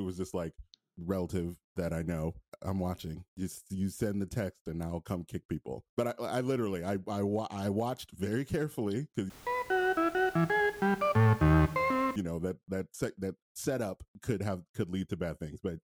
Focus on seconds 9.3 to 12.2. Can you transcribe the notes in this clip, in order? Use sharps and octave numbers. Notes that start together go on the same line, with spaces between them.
B4
F#4
E4
F#4
E3
G#4
G3
D5
A2
D#2
C5
C4